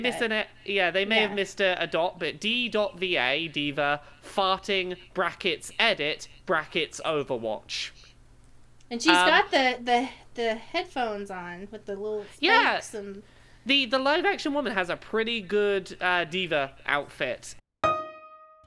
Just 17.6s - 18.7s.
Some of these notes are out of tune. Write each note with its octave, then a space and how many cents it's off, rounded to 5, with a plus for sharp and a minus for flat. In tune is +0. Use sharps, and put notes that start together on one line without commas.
D#5 +15 D#6 +0